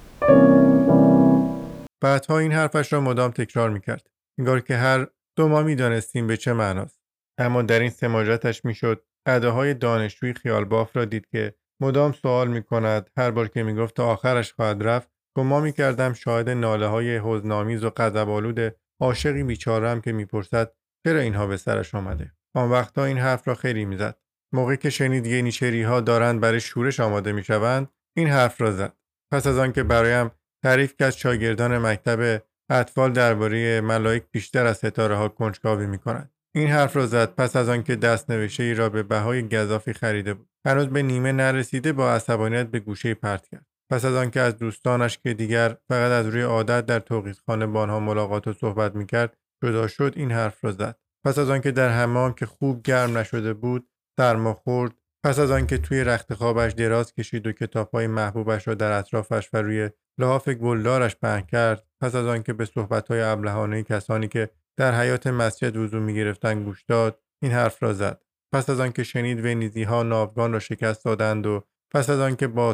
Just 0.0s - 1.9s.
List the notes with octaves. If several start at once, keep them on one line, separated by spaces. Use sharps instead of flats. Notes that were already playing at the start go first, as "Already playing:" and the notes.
D5
C3 E3 G3 A#3 C#4 C#5
C3 E3 G3 A#3 C#4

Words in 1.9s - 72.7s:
بعدها این حرفش را مدام تکرار می کرد. انگار که هر دو ما می دانستیم به چه معناست. اما در این سماجتش می شد های دانشجوی خیال باف را دید که مدام سوال می کند هر بار که می گفت تا آخرش خواهد رفت گما می کردم شاهد ناله های حزنامیز و غضبآلود عاشقی بیچارم که می‌پرسد چرا اینها به سرش آمده آن وقتا این حرف را خیلی می‌زد موقعی که شنید ینیچری ها دارند برای شورش آماده می‌شوند این حرف را زد. پس از آنکه برایم تعریف کرد شاگردان مکتب اطفال درباره ملائک بیشتر از ستاره ها کنجکاوی می‌کنند. این حرف را زد. پس از آنکه دست نوشته ای را به بهای گذافی خریده بود. هنوز به نیمه نرسیده با عصبانیت به گوشه پرت کرد. پس از آنکه از دوستانش که دیگر فقط از روی عادت در توقیتخانه با آنها ملاقات و صحبت می‌کرد جدا شد این حرف را زد. پس از آنکه در حمام که خوب گرم نشده بود سرما خورد. پس از آنکه توی رخت خوابش دراز کشید و کتابهای محبوبش را در اطرافش و روی لحاف گلدارش پهن کرد پس از آنکه به صحبتهای ابلهانه کسانی که در حیات مسجد وضو می‌گرفتند گوش داد این حرف را زد. پس از آنکه شنید ونیزی ها ناوگان را شکست دادند و پس از آنکه با